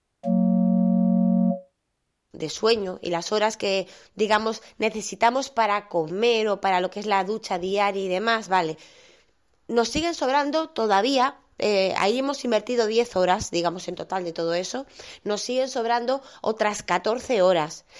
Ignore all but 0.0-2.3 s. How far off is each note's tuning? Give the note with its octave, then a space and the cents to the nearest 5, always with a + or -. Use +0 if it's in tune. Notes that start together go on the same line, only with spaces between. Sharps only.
F#3 +0 A#3 -25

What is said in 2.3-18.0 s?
sueño y las horas que, digamos, necesitamos para comer o para lo que es la ducha diaria y demás, vale, nos siguen sobrando todavía. Eh, ahí hemos invertido 10 horas, digamos, en total de todo eso. Nos siguen sobrando otras 14 horas.